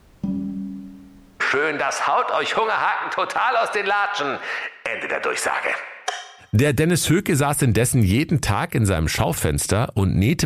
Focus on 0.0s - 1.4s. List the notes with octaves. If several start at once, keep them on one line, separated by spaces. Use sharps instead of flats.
G3 C#4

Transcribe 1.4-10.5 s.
schön, das haut euch Hungerhaken total aus den Latschen. Ende der Durchsage. Der Dennis Höke saß indessen jeden Tag in seinem Schaufenster und nähte